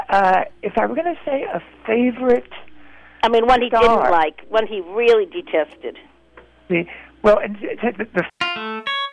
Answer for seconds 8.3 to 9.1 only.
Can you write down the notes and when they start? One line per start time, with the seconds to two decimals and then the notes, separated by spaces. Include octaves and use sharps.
8.41 F4
8.56 A3
8.87 C#5